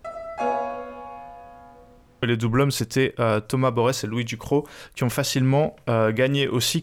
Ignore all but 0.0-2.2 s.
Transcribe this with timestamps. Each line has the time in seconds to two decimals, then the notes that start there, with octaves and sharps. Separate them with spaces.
0.04 E5
0.38 B3 C#5 F5 G#5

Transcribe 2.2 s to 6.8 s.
Et les double hommes, c'était Thomas Borès et Louis Ducrot qui ont facilement gagné aussi.